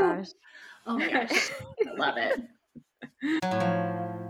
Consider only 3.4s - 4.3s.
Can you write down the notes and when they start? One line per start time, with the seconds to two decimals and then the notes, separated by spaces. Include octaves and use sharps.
3.42 F#3
3.51 A2
3.60 F3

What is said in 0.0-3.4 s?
gosh. oh my gosh, I love it.